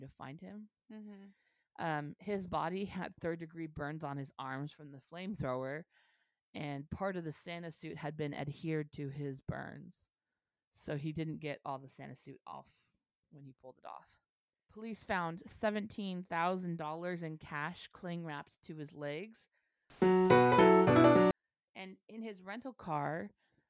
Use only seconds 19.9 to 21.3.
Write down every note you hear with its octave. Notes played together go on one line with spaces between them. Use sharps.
F#3
B2 F#4 B4
B4
F#3 E4 A4
B2 D4
E4
D4
F#3